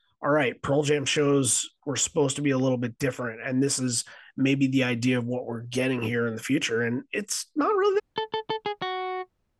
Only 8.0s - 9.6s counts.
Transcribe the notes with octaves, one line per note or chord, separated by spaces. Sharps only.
A4
A4
A4
G#4
F#4